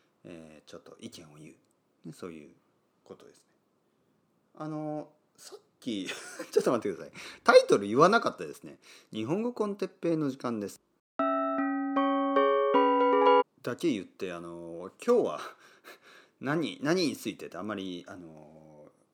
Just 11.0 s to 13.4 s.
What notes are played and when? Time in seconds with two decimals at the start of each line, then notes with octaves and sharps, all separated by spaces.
11.19 C#4 E5 E6
11.58 C#4
11.96 C#4 C#5 C#6
12.36 G#4 C#5 C#6
12.74 C#4 B4 B5
13.00 B4 B5
13.13 G#4
13.22 G#5
13.26 B4 B5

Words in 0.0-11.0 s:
えーちょっと意見を言う、ね、そういうことですね。あのさっきちょっと待ってくださいタイトル言わなかったですね「日本語コンテッペイの時間です」